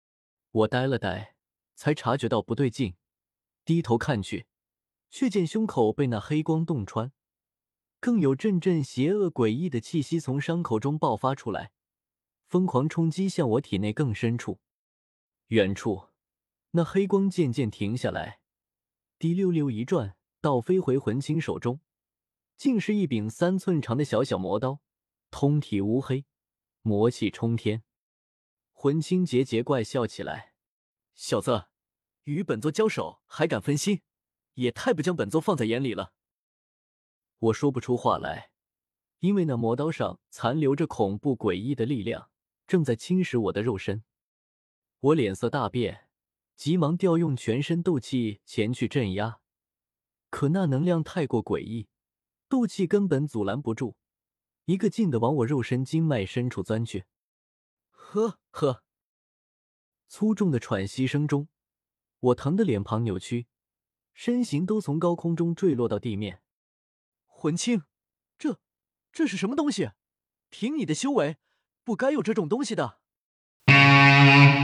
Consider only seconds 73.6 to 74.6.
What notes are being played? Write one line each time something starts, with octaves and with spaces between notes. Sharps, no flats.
C#3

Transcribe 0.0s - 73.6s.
我呆了呆，才察觉到不对劲，低头看去，却见胸口被那黑光洞穿，更有阵阵邪恶诡异的气息从伤口中爆发出来，疯狂冲击向我体内更深处。远处，那黑光渐渐停下来，滴溜溜一转，倒飞回魂青手中，竟是一柄三寸长的小小魔刀，通体乌黑。魔气冲天，魂青桀桀怪笑起来：“小子，与本座交手还敢分心，也太不将本座放在眼里了。”我说不出话来，因为那魔刀上残留着恐怖诡异的力量，正在侵蚀我的肉身。我脸色大变，急忙调用全身斗气前去镇压，可那能量太过诡异，斗气根本阻拦不住。一个劲的往我肉身经脉深处钻去，呵呵，粗重的喘息声中，我疼得脸庞扭曲，身形都从高空中坠落到地面。魂青，这这是什么东西？凭你的修为，不该有这种东西的。